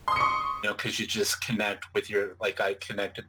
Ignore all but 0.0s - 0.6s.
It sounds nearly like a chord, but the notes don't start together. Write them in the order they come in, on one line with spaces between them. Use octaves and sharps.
C6 D#6 C#7 C#6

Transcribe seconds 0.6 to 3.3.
know, because you just connect with your, like I connected